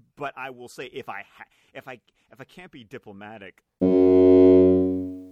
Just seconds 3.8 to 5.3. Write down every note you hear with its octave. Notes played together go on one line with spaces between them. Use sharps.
F#2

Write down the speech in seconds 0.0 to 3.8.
But I will say, if I ha- if I if I can't be diplomatic